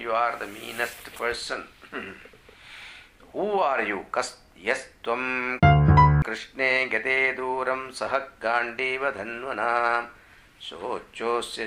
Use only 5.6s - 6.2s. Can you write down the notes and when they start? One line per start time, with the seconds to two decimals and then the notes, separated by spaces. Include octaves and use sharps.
5.63 D2 F5
5.88 D2
5.97 B5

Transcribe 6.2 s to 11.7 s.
कृष्णे गते दूरं सह Gandiva धन्वना शोच्योस्य